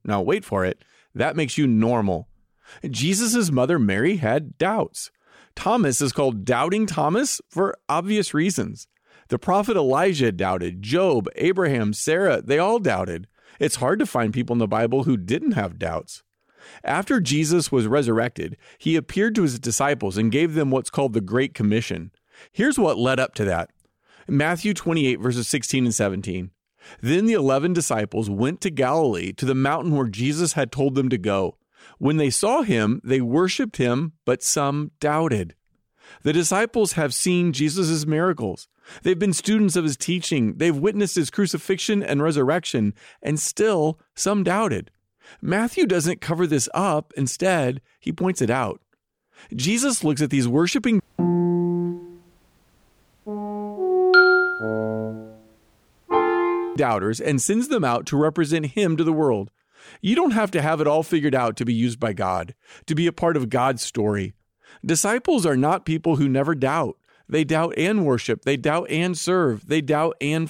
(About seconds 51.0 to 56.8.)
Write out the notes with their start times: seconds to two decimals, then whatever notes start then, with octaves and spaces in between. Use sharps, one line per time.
51.19 F3
53.28 G#3
53.78 F#4
54.14 F6
54.61 A2
56.11 F4 G#4 A4 G5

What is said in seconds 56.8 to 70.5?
doubters and sends them out to represent him to the world. You don't have to have it all figured out to be used by God, to be a part of God's story. Disciples are not people who never doubt. They doubt and worship. They doubt and serve. They doubt and